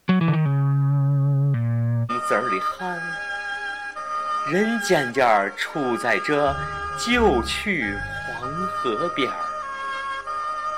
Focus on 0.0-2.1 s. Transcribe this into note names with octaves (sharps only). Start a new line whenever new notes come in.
F#3
E3
D3
D#3
C#3
A#2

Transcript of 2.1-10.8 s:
声的汉。人间间处在这九曲黄河边儿。